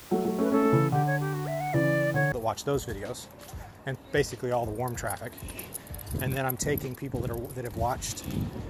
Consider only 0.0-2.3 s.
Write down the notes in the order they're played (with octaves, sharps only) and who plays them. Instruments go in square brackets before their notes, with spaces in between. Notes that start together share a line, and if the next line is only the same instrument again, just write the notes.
[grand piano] F#3 A3
F#3 A3
[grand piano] A3 C#4 [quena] B4
[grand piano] A3 C#4 [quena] A4
[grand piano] A3 C#4
C#3 E3
[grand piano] D3 [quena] G4
[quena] C#5
G4
F#4
E5
F#5
[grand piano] C#3 E3 [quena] D5
[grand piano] D3 [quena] C#5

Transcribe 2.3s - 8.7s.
that watch those videos and basically all the warm traffic. And then I'm taking people that are that have watched